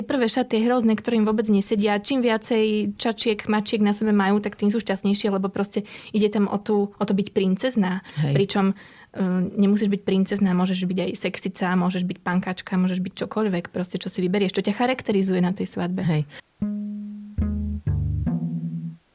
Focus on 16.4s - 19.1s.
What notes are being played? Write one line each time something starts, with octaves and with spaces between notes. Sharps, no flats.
G#3
D#2 G#3
D2 G2 D3
E3 F3 A#3 B3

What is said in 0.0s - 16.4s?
prvé šaty hrozné, ktorým vôbec nesedia. Čím viacej čačiek, mačiek na sebe majú, tak tým sú šťastnejšie, lebo proste ide tam o, tú, o to byť princezná. Hej. Pričom nemusíš byť princezná, môžeš byť aj sexica, môžeš byť pankačka, môžeš byť čokoľvek, proste čo si vyberieš, čo ťa charakterizuje na tej svadbe. Hej,